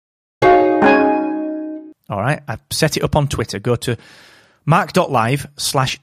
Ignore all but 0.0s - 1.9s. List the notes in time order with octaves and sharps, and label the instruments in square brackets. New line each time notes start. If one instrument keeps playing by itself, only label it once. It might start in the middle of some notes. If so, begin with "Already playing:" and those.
[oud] D#4 G#4 C#5 [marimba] F#4 F5
[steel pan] G#3 C#4 G#5